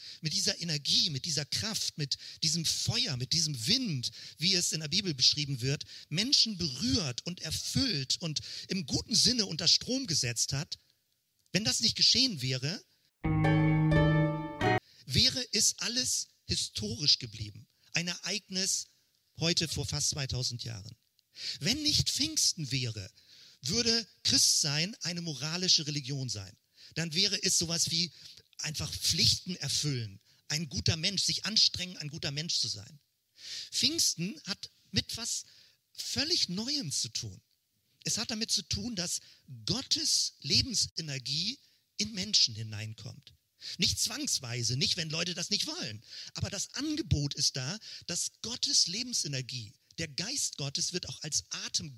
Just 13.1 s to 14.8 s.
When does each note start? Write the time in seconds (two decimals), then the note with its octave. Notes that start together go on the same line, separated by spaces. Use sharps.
13.25 G#1 D#3
13.44 A4 C#5 G5
13.91 D4 E4 A4 D5
14.61 A#2 F#3 D#4 F#4 G#4